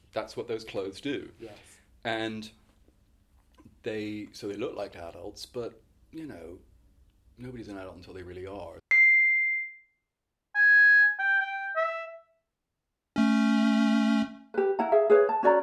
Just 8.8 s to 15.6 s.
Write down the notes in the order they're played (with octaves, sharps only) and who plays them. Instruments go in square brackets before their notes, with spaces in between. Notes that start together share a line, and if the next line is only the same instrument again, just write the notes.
[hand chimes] C7
[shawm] G#5
G5
G5
E5
[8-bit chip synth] A3 C#4
[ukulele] G4 B4
E4 F#5 A#5
G#4 E5
G#4 B4 C#5
A5
C#4 F#4 D5 A#5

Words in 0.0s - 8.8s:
That's what those clothes do Yes. and they so they look like adults, but you know, nobody's an adult until they really are.